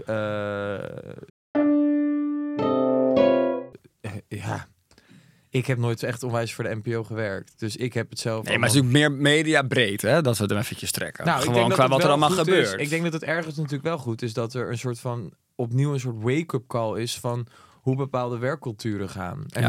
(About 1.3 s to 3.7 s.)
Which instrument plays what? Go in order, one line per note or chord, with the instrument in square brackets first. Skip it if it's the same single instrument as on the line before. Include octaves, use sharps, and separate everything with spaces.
[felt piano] D4
[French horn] C3 [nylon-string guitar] A4 D#5
[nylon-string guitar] F4 B4 C#5